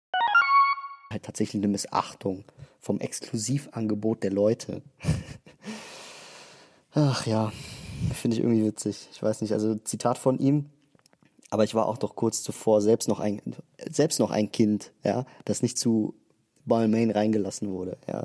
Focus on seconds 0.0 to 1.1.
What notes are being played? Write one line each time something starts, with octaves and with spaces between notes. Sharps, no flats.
F#5
A#5
G#5
F6
C#6